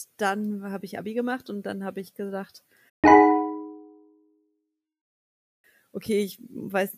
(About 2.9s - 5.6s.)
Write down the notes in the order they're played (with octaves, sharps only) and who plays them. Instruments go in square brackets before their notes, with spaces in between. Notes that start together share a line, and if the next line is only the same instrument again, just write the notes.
[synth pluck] D#4 G#4 F#5 B5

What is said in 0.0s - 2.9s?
dann habe ich Abi gemacht und dann habe ich gesagt,